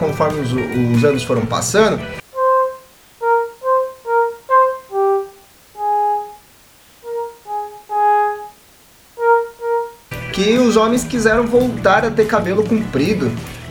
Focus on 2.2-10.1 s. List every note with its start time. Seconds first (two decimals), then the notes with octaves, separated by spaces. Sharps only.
2.35 C5
3.22 A#4
3.64 C5
4.07 A#4
4.50 C5
4.92 G4
5.78 G#4
7.05 A#4
7.47 G#4
7.91 G#4
9.19 A#4
9.61 A#4